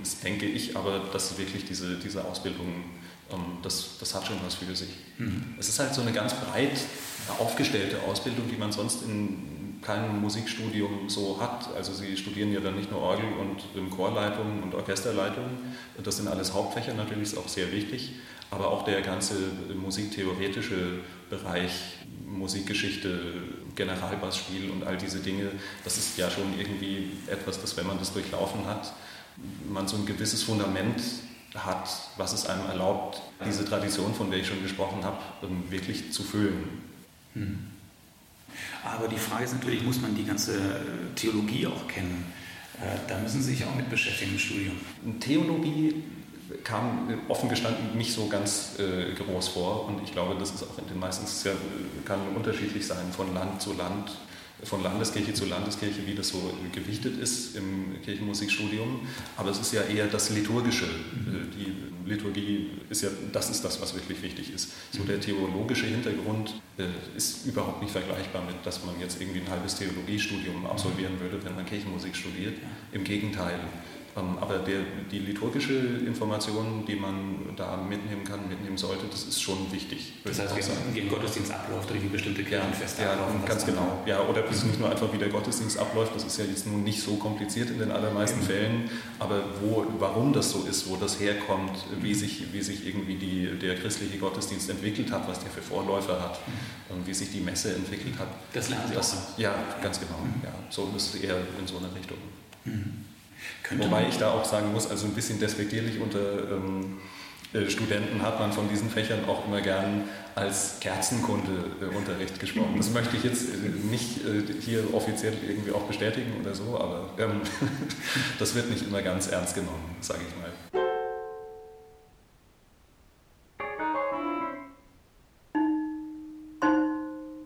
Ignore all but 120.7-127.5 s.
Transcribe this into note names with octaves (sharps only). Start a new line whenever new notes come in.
F#4 A4 C5
G#4 C#5 D5
D#4 A4 F#6
C5 C#5 G#5 C6
C4 D4 E4 F4
C#4 C5
D#4
D#4 C5 C6